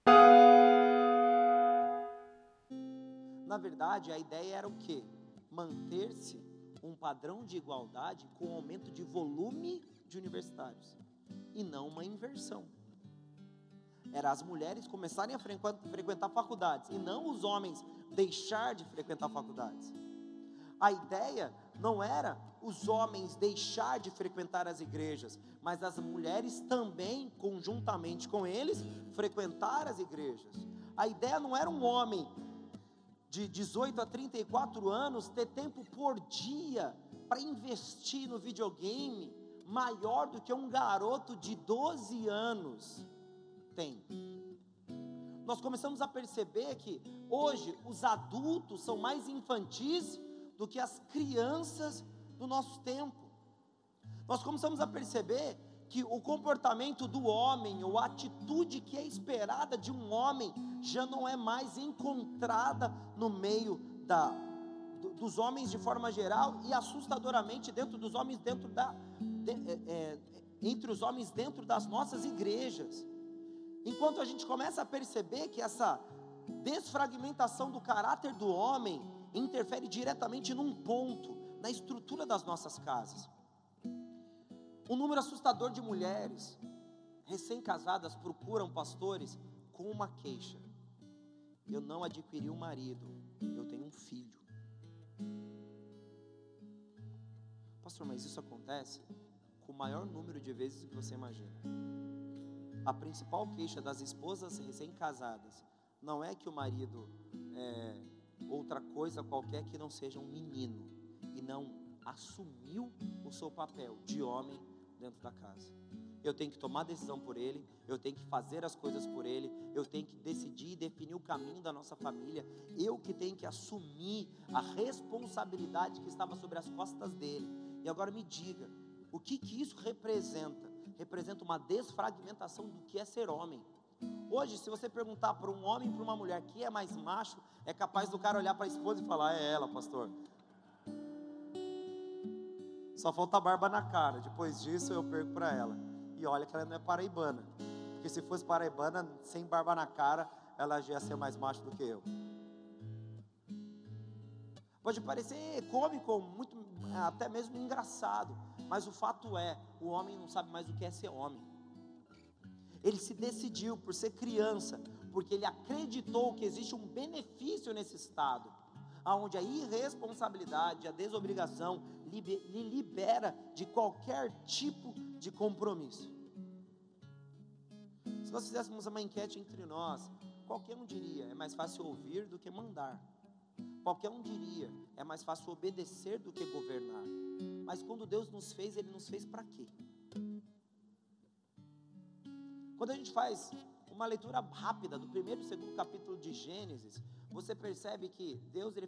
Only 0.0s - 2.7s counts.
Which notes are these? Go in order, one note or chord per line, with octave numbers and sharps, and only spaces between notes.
B3 G#4 F5 F#5 D#6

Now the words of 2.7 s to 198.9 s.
Na verdade, a ideia era o quê? Manter-se um padrão de igualdade com aumento de volume de universitários e não uma inversão. Era as mulheres começarem a frequentar faculdades e não os homens deixar de frequentar faculdades. A ideia não era os homens deixar de frequentar as igrejas, mas as mulheres também, conjuntamente com eles, frequentar as igrejas. A ideia não era um homem de 18 a 34 anos ter tempo por dia para investir no videogame maior do que um garoto de 12 anos tem nós começamos a perceber que hoje os adultos são mais infantis do que as crianças do nosso tempo. Nós começamos a perceber que o comportamento do homem, ou a atitude que é esperada de um homem, já não é mais encontrada no meio da, dos homens de forma geral e assustadoramente dentro dos homens, dentro da, de, é, é, entre os homens dentro das nossas igrejas. Enquanto a gente começa a perceber que essa desfragmentação do caráter do homem interfere diretamente num ponto, na estrutura das nossas casas. Um número assustador de mulheres recém-casadas procuram pastores com uma queixa: Eu não adquiri um marido, eu tenho um filho. Pastor, mas isso acontece com o maior número de vezes que você imagina a principal queixa das esposas recém-casadas não é que o marido é outra coisa qualquer que não seja um menino e não assumiu o seu papel de homem dentro da casa. eu tenho que tomar decisão por ele, eu tenho que fazer as coisas por ele, eu tenho que decidir e definir o caminho da nossa família, eu que tenho que assumir a responsabilidade que estava sobre as costas dele. E agora me diga, o que, que isso representa? Representa uma desfragmentação do que é ser homem. Hoje, se você perguntar para um homem e para uma mulher que é mais macho, é capaz do cara olhar para a esposa e falar: É ela, pastor. Só falta barba na cara. Depois disso, eu perco para ela. E olha que ela não é paraibana. Porque se fosse paraibana, sem barba na cara, ela já ia ser mais macho do que eu. Pode parecer cômico, muito, até mesmo engraçado. Mas o fato é, o homem não sabe mais o que é ser homem. Ele se decidiu por ser criança, porque ele acreditou que existe um benefício nesse estado, aonde a irresponsabilidade, a desobrigação lhe libera de qualquer tipo de compromisso. Se nós fizéssemos uma enquete entre nós, qualquer um diria: é mais fácil ouvir do que mandar. Qualquer um diria: é mais fácil obedecer do que governar. Mas quando Deus nos fez, Ele nos fez para quê? Quando a gente faz uma leitura rápida do primeiro e segundo capítulo de Gênesis, você percebe que Deus ele